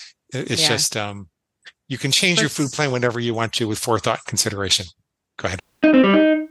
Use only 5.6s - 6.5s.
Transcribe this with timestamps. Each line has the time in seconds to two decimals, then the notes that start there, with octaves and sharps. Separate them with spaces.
5.84 D#4
5.94 C4
6.04 G3
6.14 D#4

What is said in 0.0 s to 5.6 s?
It's yeah. just um, you can change your food plan whenever you want to with forethought and consideration. Go ahead.